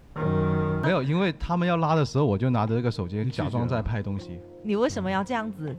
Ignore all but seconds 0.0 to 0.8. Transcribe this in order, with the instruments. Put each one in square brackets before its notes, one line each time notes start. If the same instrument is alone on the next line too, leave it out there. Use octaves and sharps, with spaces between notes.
[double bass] F#2 D#3